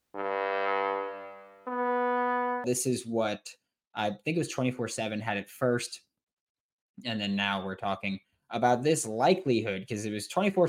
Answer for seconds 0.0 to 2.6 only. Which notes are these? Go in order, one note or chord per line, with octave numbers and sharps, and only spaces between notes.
G2
B3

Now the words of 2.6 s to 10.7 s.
This is what I think it was 24/7 had it first and then now we're talking about this likelihood because it was 24